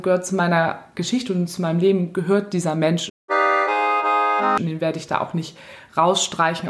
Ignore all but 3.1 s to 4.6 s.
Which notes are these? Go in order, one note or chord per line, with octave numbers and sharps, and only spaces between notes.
D#4 G4 B4 D5 F5
D#4 G#4 C5 F5 G#5
D#4 G#4 C5 F5 G#5
G#3 C4 D#4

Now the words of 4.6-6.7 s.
und den werde ich da auch nicht rausstreichen